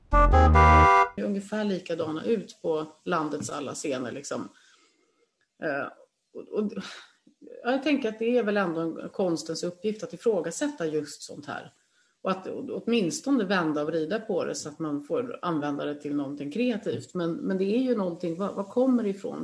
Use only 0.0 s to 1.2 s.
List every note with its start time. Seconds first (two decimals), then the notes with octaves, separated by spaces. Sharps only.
0.13 F1 D4
0.33 D#2 C4 G#4
0.54 G4 B4 F5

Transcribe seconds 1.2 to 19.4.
ju ungefär likadana ut på landets alla scener. Liksom. Eh, och, och, jag tänker att det är väl ändå konstens uppgift att ifrågasätta just sånt här. Och att åtminstone vända och vrida på det så att man får använda det till någonting kreativt. Men, men det är ju någonting, vad, vad kommer det ifrån?